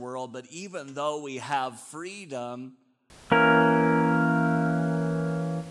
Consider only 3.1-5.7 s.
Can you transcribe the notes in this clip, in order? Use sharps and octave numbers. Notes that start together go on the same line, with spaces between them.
E3 A#3 C#4 A#4